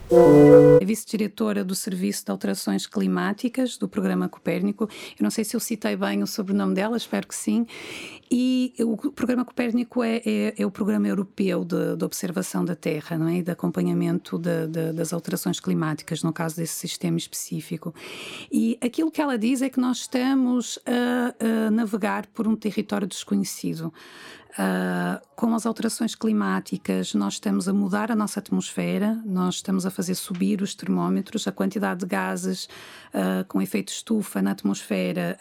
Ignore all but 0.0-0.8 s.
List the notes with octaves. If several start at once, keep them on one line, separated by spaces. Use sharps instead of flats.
F3 B4
D3
B4